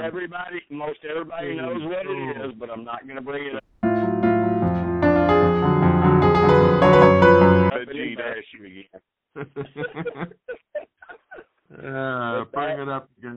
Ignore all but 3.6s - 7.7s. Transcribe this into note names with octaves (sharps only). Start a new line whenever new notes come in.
A2 F4
F#3
A2 F4
F#3
F2
F3
F2 D4
F4
F3
G#4
F2
D3 F#3
F2
D3 F#3
F2 G#4
G#4
D3 F#3
B4
F2
D3 F#3 C#5
B4
F#2 C#5
F3 B4
F#2